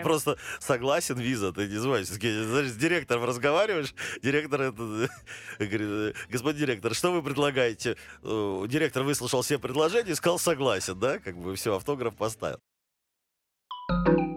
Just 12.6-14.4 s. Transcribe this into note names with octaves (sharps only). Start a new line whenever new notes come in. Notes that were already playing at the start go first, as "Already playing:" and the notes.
B5
G1 F3 D#6 F6
E3 F#3 C#4 D#4 F4 B4
G5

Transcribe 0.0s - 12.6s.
просто согласен, виза. Ты не знаешь, знаешь, с директором разговариваешь, директор это... Говорит, «Э, господин директор, что вы предлагаете? Директор выслушал все предложения и сказал согласен, да, как бы все, автограф поставил.